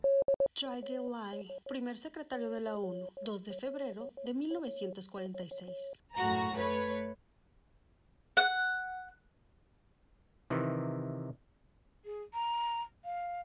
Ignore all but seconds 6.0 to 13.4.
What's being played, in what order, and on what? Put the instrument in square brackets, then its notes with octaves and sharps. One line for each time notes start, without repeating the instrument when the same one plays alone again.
[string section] F#2 A2 F#4 A#5
A3 B4 C#5
[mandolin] F#5
[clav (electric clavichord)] C3 D#3 E3
[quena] G#4
A#5
F5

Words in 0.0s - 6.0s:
Chai primer secretario de la ONU, 2 de febrero de 1946.